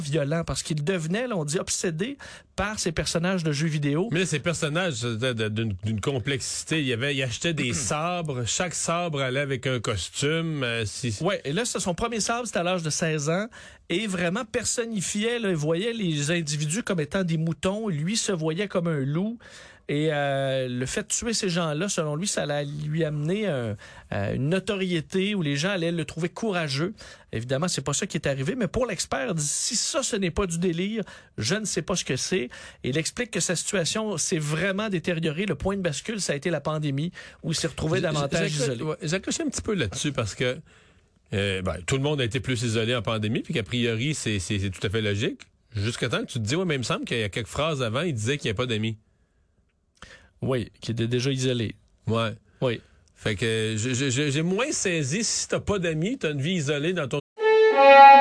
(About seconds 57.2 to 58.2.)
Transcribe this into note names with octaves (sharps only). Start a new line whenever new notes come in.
A4
C#4